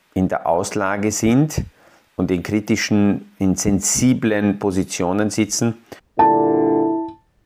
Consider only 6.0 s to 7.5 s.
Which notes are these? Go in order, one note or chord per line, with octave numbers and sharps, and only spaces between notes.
G2 A#2 D3 E4 A5